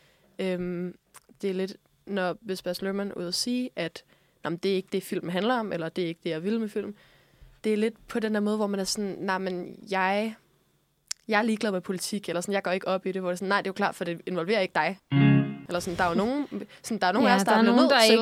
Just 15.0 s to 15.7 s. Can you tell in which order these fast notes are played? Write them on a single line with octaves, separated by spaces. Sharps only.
C#3 F3 G#3